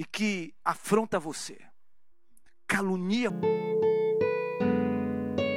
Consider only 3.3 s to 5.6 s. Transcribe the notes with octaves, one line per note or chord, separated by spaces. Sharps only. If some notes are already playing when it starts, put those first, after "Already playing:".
Already playing: D3 F3 G#3
A4
A4
B4
F#2 D3 G#3 B3
C#5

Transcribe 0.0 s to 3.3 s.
que afronta você, calunia